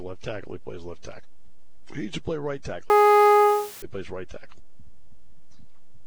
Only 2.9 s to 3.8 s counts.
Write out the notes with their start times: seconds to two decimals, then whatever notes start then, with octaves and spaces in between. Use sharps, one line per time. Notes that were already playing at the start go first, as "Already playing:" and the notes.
Already playing: G#4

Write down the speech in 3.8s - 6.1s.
He plays right tackle.